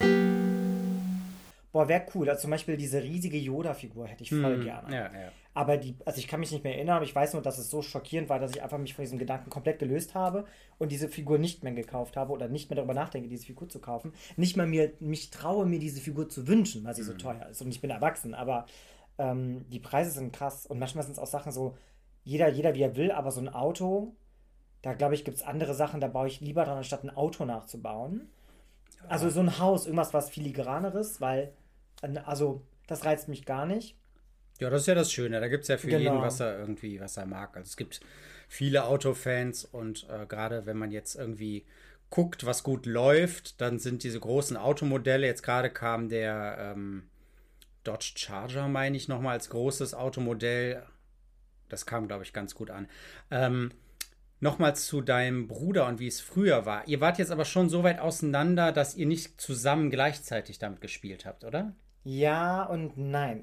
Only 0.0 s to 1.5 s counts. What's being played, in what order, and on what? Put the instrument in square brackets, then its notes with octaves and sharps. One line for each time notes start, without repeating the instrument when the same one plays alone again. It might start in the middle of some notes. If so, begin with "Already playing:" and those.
[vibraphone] F#3 [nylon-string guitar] A#3 B3 G4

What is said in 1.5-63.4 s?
boah, wäre cool. Also zum Beispiel diese riesige Yoda-Figur hätte ich voll hm, gerne. Ja, ja. Aber die, also ich kann mich nicht mehr erinnern, aber ich weiß nur, dass es so schockierend war, dass ich einfach mich von diesem Gedanken komplett gelöst habe und diese Figur nicht mehr gekauft habe oder nicht mehr darüber nachdenke, diese Figur zu kaufen. Nicht mal mir, mich traue, mir diese Figur zu wünschen, weil sie hm. so teuer ist. Und ich bin erwachsen, aber ähm, die Preise sind krass und manchmal sind es auch Sachen so, jeder, jeder wie er will, aber so ein Auto, da glaube ich, gibt es andere Sachen, da baue ich lieber dran, anstatt ein Auto nachzubauen. Also so ein Haus, irgendwas was filigraneres, weil, also das reizt mich gar nicht. Ja, das ist ja das Schöne. Da gibt es ja für genau. jeden, was er irgendwie, was er mag. Also es gibt viele Autofans und äh, gerade wenn man jetzt irgendwie guckt, was gut läuft, dann sind diese großen Automodelle. Jetzt gerade kam der ähm, Dodge Charger, meine ich, nochmal als großes Automodell. Das kam, glaube ich, ganz gut an. Ähm, Nochmal zu deinem Bruder und wie es früher war. Ihr wart jetzt aber schon so weit auseinander, dass ihr nicht zusammen gleichzeitig damit gespielt habt, oder? Ja und nein.